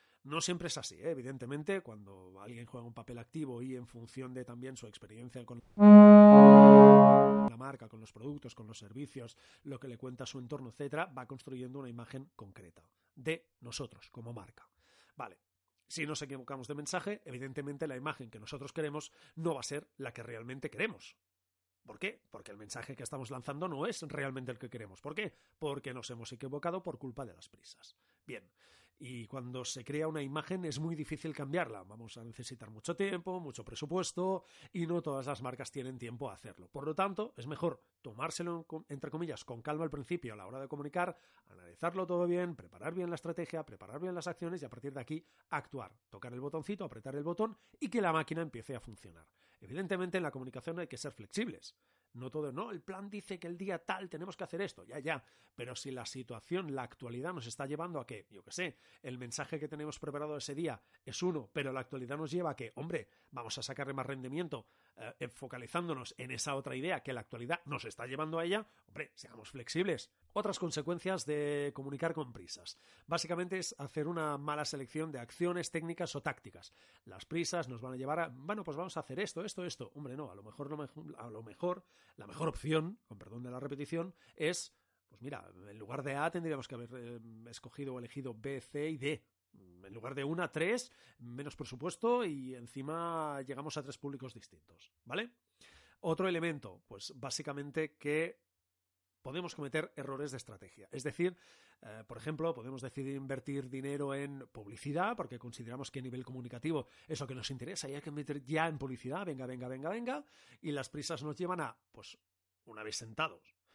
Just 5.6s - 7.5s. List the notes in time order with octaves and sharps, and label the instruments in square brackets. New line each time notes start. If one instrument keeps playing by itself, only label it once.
[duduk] G#3
[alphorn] C#3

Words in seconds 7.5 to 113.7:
la marca, con los productos, con los servicios, lo que le cuenta su entorno, etcétera, va construyendo una imagen concreta de nosotros como marca. Vale. Si nos equivocamos de mensaje, evidentemente la imagen que nosotros queremos no va a ser la que realmente queremos. ¿Por qué? Porque el mensaje que estamos lanzando no es realmente el que queremos. ¿Por qué? Porque nos hemos equivocado por culpa de las prisas. Bien, y cuando se crea una imagen es muy difícil cambiarla. Vamos a necesitar mucho tiempo, mucho presupuesto y no todas las marcas tienen tiempo a hacerlo. Por lo tanto, es mejor tomárselo, entre comillas, con calma al principio a la hora de comunicar, analizarlo todo bien, preparar bien la estrategia, preparar bien las acciones y a partir de aquí actuar, tocar el botoncito, apretar el botón y que la máquina empiece a funcionar. Evidentemente en la comunicación hay que ser flexibles. No todo, no, el plan dice que el día tal tenemos que hacer esto, ya, ya. Pero si la situación, la actualidad nos está llevando a que, yo qué sé, el mensaje que tenemos preparado ese día es uno, pero la actualidad nos lleva a que, hombre, vamos a sacarle más rendimiento eh, focalizándonos en esa otra idea que la actualidad nos está llevando a ella, hombre, seamos flexibles. Otras consecuencias de comunicar con prisas. Básicamente es hacer una mala selección de acciones, técnicas o tácticas. Las prisas nos van a llevar a, bueno, pues vamos a hacer esto, esto, esto. Hombre, no, a lo mejor, a lo mejor la mejor opción, con perdón de la repetición, es, pues mira, en lugar de A tendríamos que haber eh, escogido o elegido B, C y D. En lugar de una, tres, menos presupuesto y encima llegamos a tres públicos distintos, ¿vale? Otro elemento, pues básicamente que podemos cometer errores de estrategia. Es decir, eh, por ejemplo, podemos decidir invertir dinero en publicidad porque consideramos que a nivel comunicativo es lo que nos interesa y hay que meter ya en publicidad, venga, venga, venga, venga, y las prisas nos llevan a, pues, una vez sentados